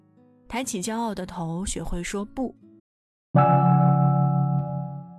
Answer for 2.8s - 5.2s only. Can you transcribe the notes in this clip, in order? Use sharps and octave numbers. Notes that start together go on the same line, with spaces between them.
C#3 F3 D5 F#5 G#5 E6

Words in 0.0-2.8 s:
抬起骄傲的头，学会说不；